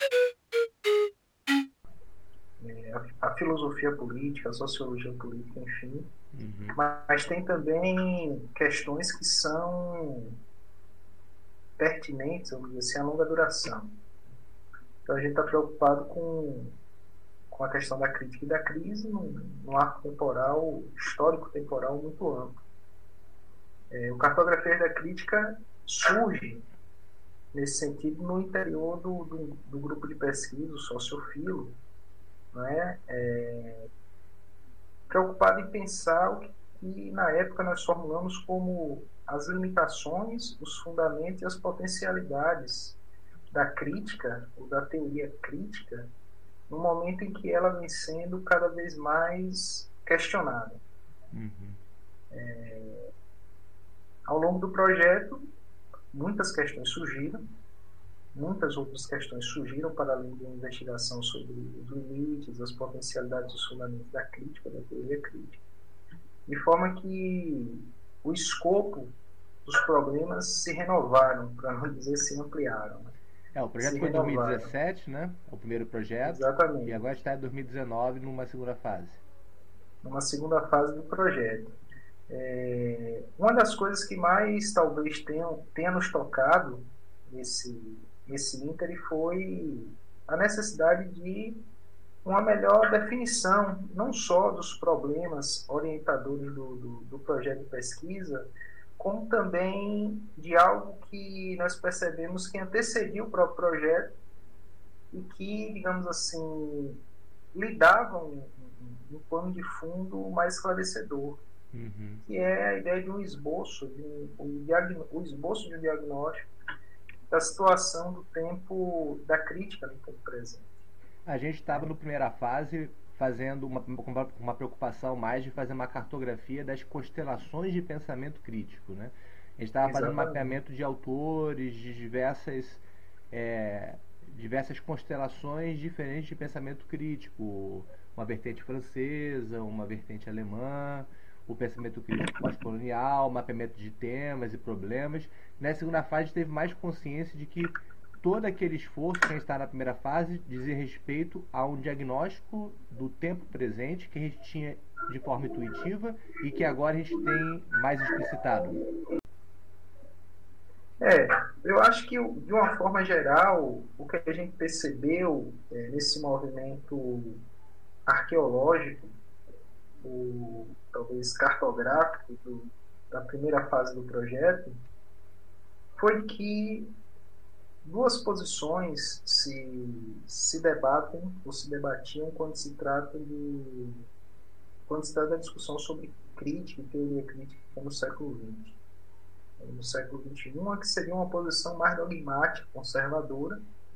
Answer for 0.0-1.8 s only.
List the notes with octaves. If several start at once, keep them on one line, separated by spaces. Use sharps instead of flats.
C#5
B4
A#4
G#4
C#4